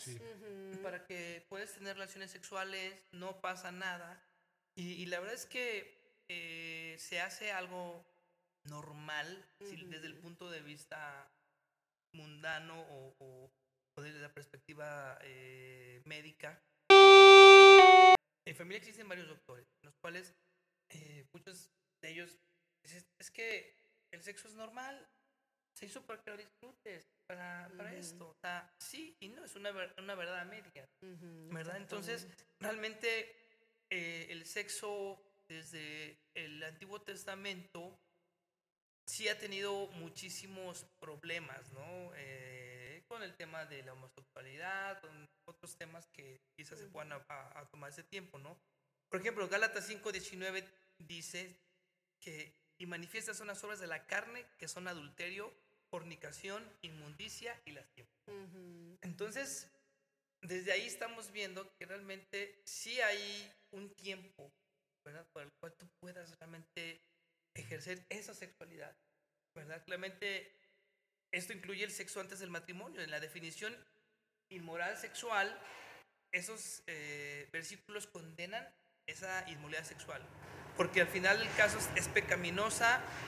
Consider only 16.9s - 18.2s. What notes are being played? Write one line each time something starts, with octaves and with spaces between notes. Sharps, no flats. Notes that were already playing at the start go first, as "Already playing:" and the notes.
Already playing: G4
F#4